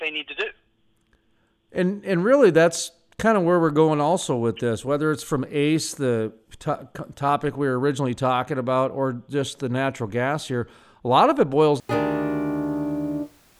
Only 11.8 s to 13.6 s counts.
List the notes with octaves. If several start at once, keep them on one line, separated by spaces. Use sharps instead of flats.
D2 D#3 B3 D4 G4 G#4